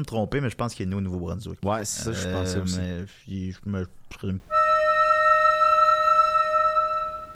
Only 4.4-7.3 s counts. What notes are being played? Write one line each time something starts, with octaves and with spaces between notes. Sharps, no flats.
D#5 E6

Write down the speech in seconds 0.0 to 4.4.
tromper, mais je pense qu'il est né au Nouveau-Brunswick. Ouais, c'est ça, je pensais aussi. Mais je, je me je présume